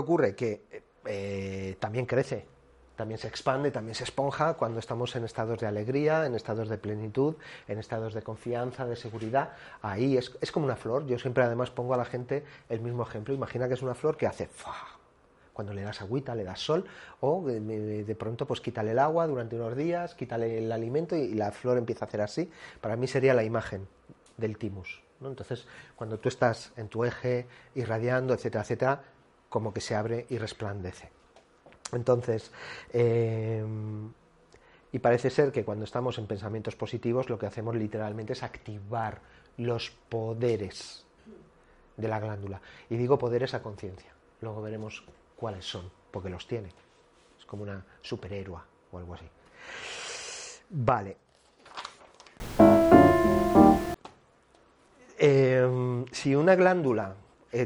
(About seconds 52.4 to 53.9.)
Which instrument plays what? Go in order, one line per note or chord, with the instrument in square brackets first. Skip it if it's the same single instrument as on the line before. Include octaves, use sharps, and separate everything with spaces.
[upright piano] G#1 [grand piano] E4
[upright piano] F#2 D3 [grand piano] F4
[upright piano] E1
D#2 D#3 G3